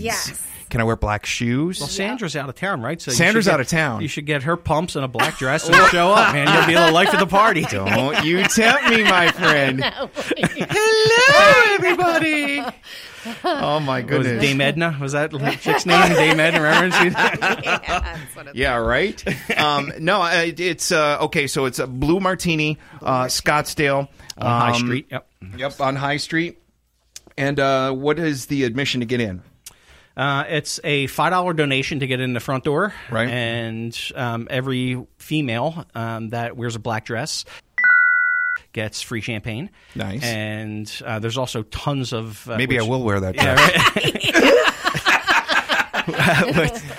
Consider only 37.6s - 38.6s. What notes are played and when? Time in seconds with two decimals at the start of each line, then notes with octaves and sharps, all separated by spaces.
37.78 B6
37.84 F#6
37.90 F6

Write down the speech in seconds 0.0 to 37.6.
Yes. Can I wear black shoes? Well, Sandra's out of town, right? So Sandra's get- out of town. You should get her pumps and a black dress and show up, man. You'll be the life of the party. Don't you tempt me, my friend. Hello, everybody. Oh my Was goodness. Dame Edna? Was that the chick's name? Dame Edna, remember? Yeah, that's what Yeah, right. um, no, uh, it's uh, okay. So it's a blue martini, uh, Scottsdale, on High um, Street. Yep. Yep, on High Street. And uh, what is the admission to get in? Uh, it's a five dollar donation to get in the front door, Right. And um, every female um, that wears a black dress